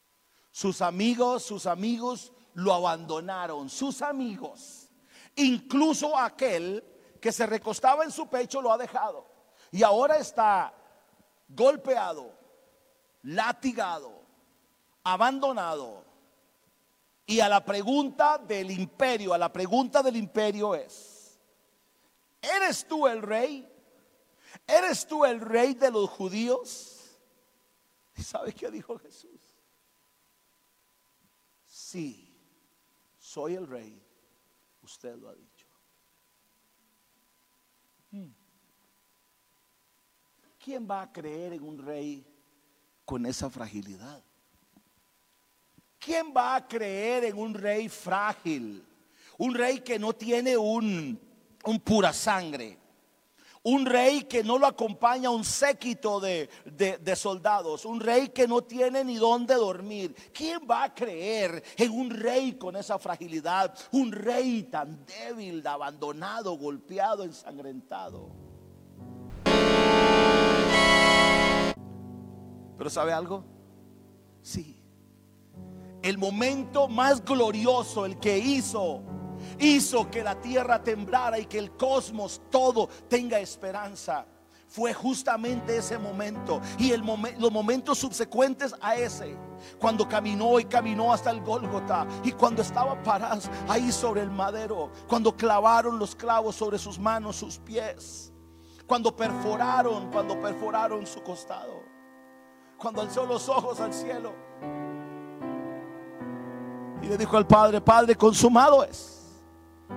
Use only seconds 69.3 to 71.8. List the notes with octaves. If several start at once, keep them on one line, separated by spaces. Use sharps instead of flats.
F3 G#3 A3 C#4 D4
E5 B5 C#6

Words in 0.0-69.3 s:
Sus amigos, sus amigos lo abandonaron, sus amigos Incluso aquel que se recostaba en su pecho lo ha dejado. Y ahora está golpeado, latigado, abandonado. Y a la pregunta del imperio, a la pregunta del imperio es, ¿eres tú el rey? ¿Eres tú el rey de los judíos? ¿Y sabe qué dijo Jesús? Sí, soy el rey Usted lo ha dicho. Hmm. ¿Quién va a creer en un rey con esa fragilidad? ¿Quién va a creer en un rey frágil? Un rey que no tiene un, un pura sangre un rey que no lo acompaña un séquito de, soldados, un rey que no tiene ni dónde dormir. ¿Quién va a creer en un rey con esa fragilidad? Un rey tan débil, abandonado, golpeado, ensangrentado.